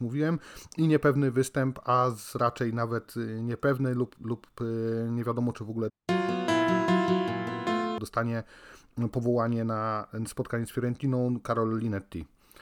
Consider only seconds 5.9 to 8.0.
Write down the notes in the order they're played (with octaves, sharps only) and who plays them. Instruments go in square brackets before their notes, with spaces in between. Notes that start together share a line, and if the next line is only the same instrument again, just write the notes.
[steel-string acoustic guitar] F#3 [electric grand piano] F4
[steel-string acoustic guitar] B3
[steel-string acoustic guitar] A#2 [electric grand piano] E4
[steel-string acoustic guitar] F#3
[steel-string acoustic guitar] F#3 [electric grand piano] F4
[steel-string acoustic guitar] F#3
A#2
B3
[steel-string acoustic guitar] A3 [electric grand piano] F4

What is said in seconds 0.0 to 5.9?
mówiłem. I niepewny występ, a raczej nawet niepewny lub, lub y, nie wiadomo, czy w ogóle